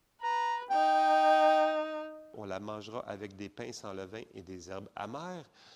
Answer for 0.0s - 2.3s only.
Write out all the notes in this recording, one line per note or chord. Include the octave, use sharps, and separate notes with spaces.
B4 A#5
D#4 G5